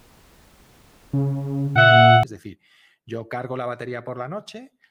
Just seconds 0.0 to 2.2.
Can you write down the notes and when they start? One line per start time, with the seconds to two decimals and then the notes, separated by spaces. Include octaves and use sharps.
1.13 C#3
1.76 A#2 E5 F#5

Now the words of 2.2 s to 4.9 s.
Es decir, yo cargo la batería por la noche